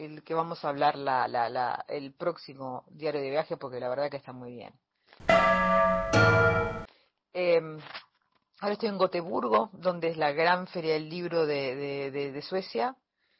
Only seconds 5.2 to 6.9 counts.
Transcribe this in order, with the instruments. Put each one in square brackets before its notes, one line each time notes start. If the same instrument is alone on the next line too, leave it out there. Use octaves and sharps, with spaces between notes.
[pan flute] F#3 [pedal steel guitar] E5 D6
[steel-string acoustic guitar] F#2 A2 E3 [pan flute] A#4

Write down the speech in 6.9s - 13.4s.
Eh, ahora estoy en Gotemburgo, donde es la gran feria del libro de, Suecia,